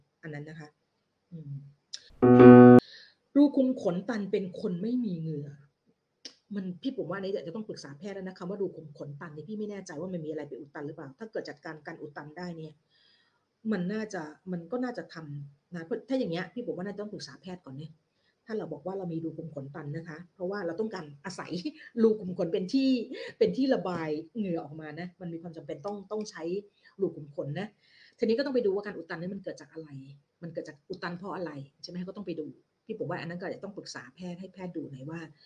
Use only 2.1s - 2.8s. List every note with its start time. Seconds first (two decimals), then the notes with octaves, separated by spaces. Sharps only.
2.22 B2
2.39 B2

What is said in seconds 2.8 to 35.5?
รูคุมขนตันเป็นคนไม่มีเหงื่อมันพี่ผมว่านี้จะต้องปรึกษาแพทย์แล้วนะคำว่าดูขนขนตันนี่พี่ไม่แน่ใจว่ามันมีอะไรไปอุดตันหรือเปล่า ถ้าเกิดจัดการการอุดตันได้เนี่ยมันน่าจะมันก็น่าจะทำนะถ้าอย่างเงี้ยพี่ผมว่าน่าจะต้องปรึกษาแพทย์ก่อนเนี่ยถ้าเราบอกว่าเรามีรูขุมขนตันนะคะ เพราะว่าเราต้องการอาศัยรูขุมขนเป็นที่เป็นที่ระบายเหงื่อออกมานะ มันมีความจำเป็นต้องต้องใช้รูขุมขนนะทีนี้ก็ต้องไปดูว่าการอุดตันนี้มันเกิดจากอะไรมันเกิดจากอุดตันเพราะอะไรใช่ไหมก็ต้องไปดูพี่ผมว่าอันนั้นก็จะต้องปรึกษาแพทย์ให้แพทย์ดูหน่อยว่า